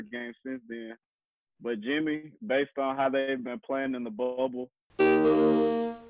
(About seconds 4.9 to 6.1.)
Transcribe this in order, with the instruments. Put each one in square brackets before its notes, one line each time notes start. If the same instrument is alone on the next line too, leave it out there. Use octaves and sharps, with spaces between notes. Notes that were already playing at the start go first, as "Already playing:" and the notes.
[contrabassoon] D#2 [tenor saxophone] G4
[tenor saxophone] A#3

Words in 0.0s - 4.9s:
games since then. But Jimmy, based on how they've been playing in the bubble,